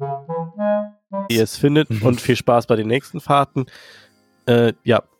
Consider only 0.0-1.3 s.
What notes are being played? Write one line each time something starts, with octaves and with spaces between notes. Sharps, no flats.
C#3
E3
G#3
G3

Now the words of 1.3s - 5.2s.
wie ihr es findet und viel Spaß bei den nächsten Fahrten. Äh, ja,